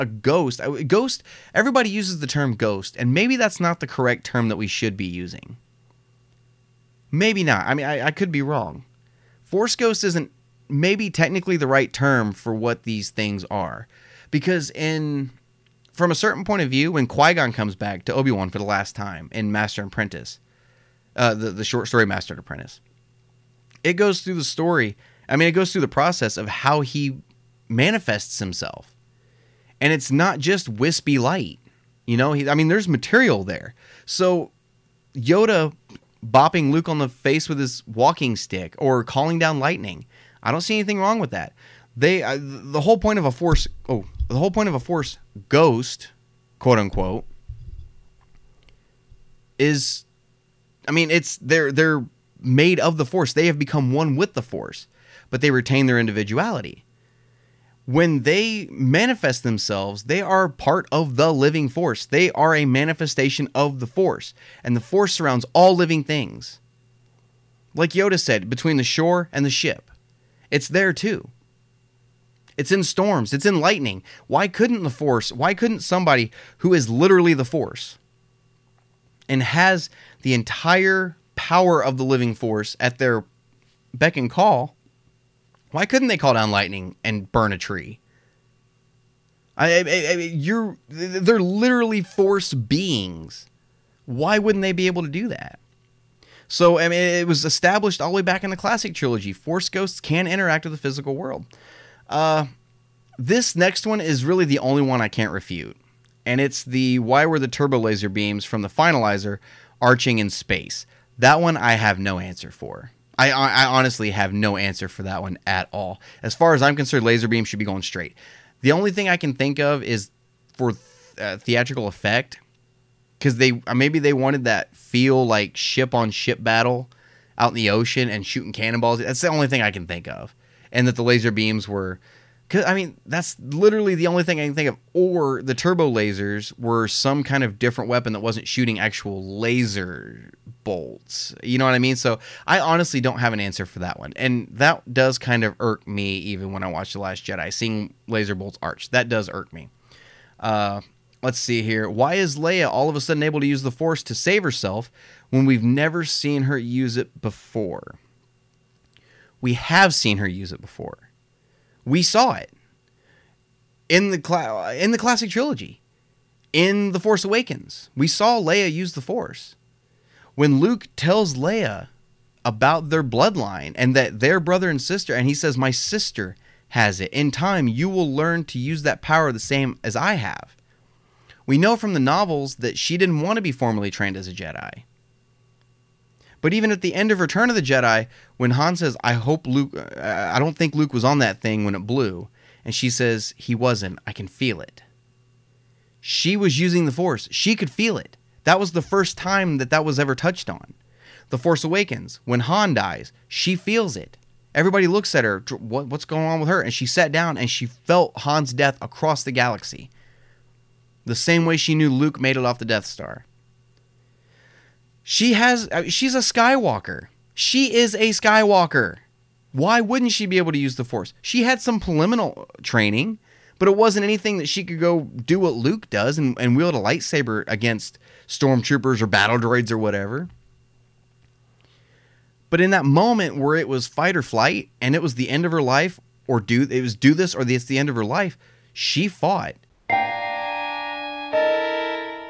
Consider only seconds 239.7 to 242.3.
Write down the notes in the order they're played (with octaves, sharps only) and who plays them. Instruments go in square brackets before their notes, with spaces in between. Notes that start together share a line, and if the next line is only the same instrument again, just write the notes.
[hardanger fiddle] D4 G#5 [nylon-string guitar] F5 G5 [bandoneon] A#5 [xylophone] C7
[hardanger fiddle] E4 A#4 [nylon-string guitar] A4 [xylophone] D#5 [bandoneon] A5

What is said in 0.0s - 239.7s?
a ghost. Ghost. Everybody uses the term ghost, and maybe that's not the correct term that we should be using. Maybe not. I mean, I, I could be wrong. Force ghost isn't maybe technically the right term for what these things are, because in from a certain point of view, when Qui Gon comes back to Obi Wan for the last time in Master and Apprentice, uh, the the short story Master and Apprentice, it goes through the story. I mean, it goes through the process of how he manifests himself, and it's not just wispy light. You know, he, I mean, there's material there. So Yoda bopping Luke on the face with his walking stick or calling down lightning. I don't see anything wrong with that. They uh, the whole point of a force oh the whole point of a force ghost quote unquote is I mean it's they're they're made of the force. They have become one with the force, but they retain their individuality. When they manifest themselves, they are part of the living force. They are a manifestation of the force, and the force surrounds all living things. Like Yoda said, between the shore and the ship, it's there too. It's in storms, it's in lightning. Why couldn't the force, why couldn't somebody who is literally the force and has the entire power of the living force at their beck and call, why couldn't they call down lightning and burn a tree? I, I, I you're they're literally force beings. Why wouldn't they be able to do that? So I mean, it was established all the way back in the classic trilogy. Force ghosts can interact with the physical world. Uh, this next one is really the only one I can't refute, and it's the why were the turbo laser beams from the finalizer arching in space? That one I have no answer for. I, I honestly have no answer for that one at all. As far as I'm concerned, laser beam should be going straight. The only thing I can think of is for uh, theatrical effect, because they uh, maybe they wanted that feel like ship on ship battle out in the ocean and shooting cannonballs. That's the only thing I can think of, and that the laser beams were. Cause, I mean, that's literally the only thing I can think of. Or the turbo lasers were some kind of different weapon that wasn't shooting actual laser bolts. You know what I mean? So I honestly don't have an answer for that one. And that does kind of irk me even when I watch The Last Jedi. Seeing laser bolts arch. That does irk me. Uh, let's see here. Why is Leia all of a sudden able to use the Force to save herself when we've never seen her use it before? We have seen her use it before. We saw it in the cla- in the classic trilogy. In The Force Awakens, we saw Leia use the Force. When Luke tells Leia about their bloodline and that their brother and sister, and he says, My sister has it. In time, you will learn to use that power the same as I have. We know from the novels that she didn't want to be formally trained as a Jedi. But even at the end of Return of the Jedi, when Han says, I hope Luke, uh, I don't think Luke was on that thing when it blew, and she says, He wasn't, I can feel it. She was using the Force. She could feel it. That was the first time that that was ever touched on. The Force Awakens, when Han dies, she feels it. Everybody looks at her, what, what's going on with her? And she sat down and she felt Han's death across the galaxy. the same way she knew Luke made it off the Death Star. She has she's a Skywalker. She is a Skywalker. Why wouldn't she be able to use the Force? She had some preliminary training, but it wasn't anything that she could go do what Luke does and, and wield a lightsaber against stormtroopers or battle droids or whatever. But in that moment where it was fight or flight and it was the end of her life, or do it was do this or it's the end of her life, she fought.